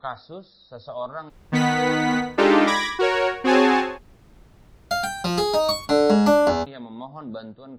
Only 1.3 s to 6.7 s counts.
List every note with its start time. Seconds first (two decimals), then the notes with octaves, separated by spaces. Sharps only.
1.52 D#3 B3 F#5 B6
2.38 G#3 D4 D#4 F4 G4 A4
2.67 B5 D6 G#6 A#6
2.99 F#4 A#4 C#5
3.44 C4 F#4 G#4 C#5 G#5 A5
4.91 F5
5.03 G5
5.24 F3
5.38 G#4
5.54 D#4
5.69 C#6
5.89 D3
6.10 G#2
6.26 D4
6.47 E2